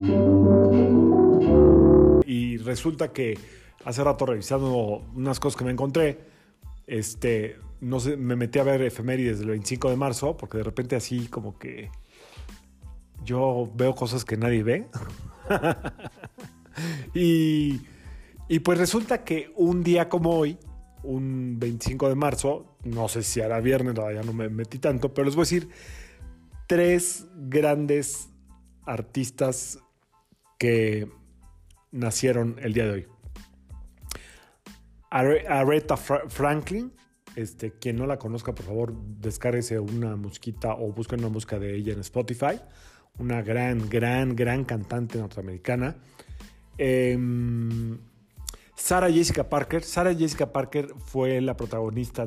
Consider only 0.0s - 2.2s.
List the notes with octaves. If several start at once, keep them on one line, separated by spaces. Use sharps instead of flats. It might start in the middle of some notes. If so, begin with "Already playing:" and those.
Already playing: G2
G3
G2
G3
B3
B3
E3
F#4
E3
D2
E3
D2